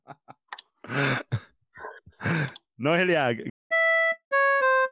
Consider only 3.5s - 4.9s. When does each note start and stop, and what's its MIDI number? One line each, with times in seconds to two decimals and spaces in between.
3.71 4.11 76
4.32 4.60 73
4.61 4.85 72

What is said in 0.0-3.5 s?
Noelia,